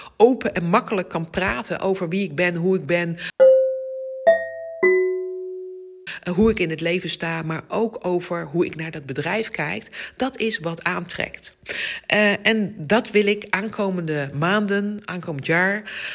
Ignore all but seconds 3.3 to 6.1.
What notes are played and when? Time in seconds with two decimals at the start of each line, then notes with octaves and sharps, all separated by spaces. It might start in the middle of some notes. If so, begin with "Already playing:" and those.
3.40 C5
4.27 E5
4.83 F#4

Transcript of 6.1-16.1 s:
uh, hoe ik in het leven sta, maar ook over hoe ik naar dat bedrijf kijk. Dat is wat aantrekt. Uh, en dat wil ik aankomende maanden, aankomend jaar,